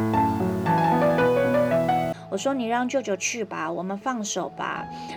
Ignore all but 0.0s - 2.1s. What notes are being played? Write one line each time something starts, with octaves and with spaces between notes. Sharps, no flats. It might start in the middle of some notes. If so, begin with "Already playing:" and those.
Already playing: A2
F#2 A5
F#3
E3 A5
G#5
A5
B3
D5
B2 B4
C#5
B2
D5
E3 E5
F#5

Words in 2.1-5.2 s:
：“我说你让舅舅去吧，我们放手吧。”